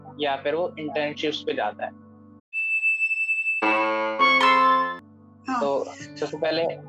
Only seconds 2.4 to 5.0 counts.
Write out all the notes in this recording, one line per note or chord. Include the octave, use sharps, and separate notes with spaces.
E7
A2
F2 C#6
C6 E6 A6